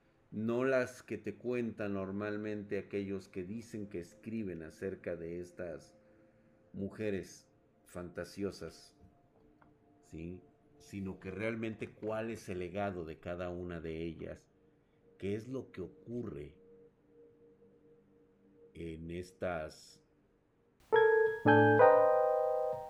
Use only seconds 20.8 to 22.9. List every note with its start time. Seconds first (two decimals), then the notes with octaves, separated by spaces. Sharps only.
20.93 A4 A#4 G#6
21.45 A2 D4 A4 G#5 G6
21.79 B4 C5 D#5 G5 A#5